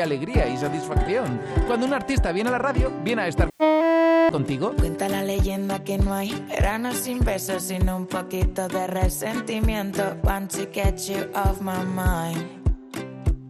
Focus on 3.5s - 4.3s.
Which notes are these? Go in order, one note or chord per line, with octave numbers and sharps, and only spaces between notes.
D#4
E4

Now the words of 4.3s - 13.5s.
contigo. Cuenta la leyenda que no hay verano sin besos, sin un poquito de resentimiento. Want to get you off my mind.